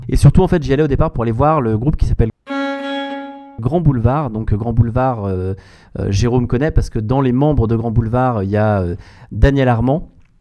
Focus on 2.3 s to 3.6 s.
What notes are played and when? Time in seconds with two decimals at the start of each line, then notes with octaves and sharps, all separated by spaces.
2.48 C#4
2.81 C#4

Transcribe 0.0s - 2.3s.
Et surtout, en fait, j'y allais au départ pour aller voir le groupe qui s'appelle